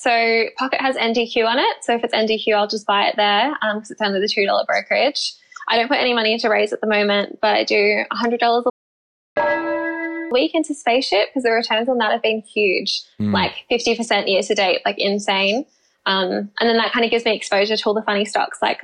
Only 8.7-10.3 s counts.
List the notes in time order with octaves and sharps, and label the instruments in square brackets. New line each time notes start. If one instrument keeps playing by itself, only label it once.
[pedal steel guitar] E4 [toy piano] D5 A#5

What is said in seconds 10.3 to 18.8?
week into Spaceship because the returns on that have been huge, like 50% year to date, like insane. Um, and then that kind of gives me exposure to all the funny stocks, like